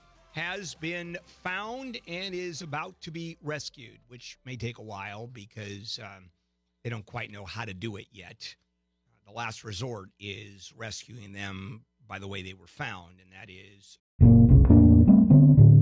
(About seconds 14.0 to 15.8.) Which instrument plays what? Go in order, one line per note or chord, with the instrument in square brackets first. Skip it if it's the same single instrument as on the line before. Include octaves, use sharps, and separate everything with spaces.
[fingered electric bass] F#1 A#2 C#3 A#3
F1 B1 C#3
E2 A2 A#3 D4
G3 A3 B3 C4
D3 B3 C4
A2 D3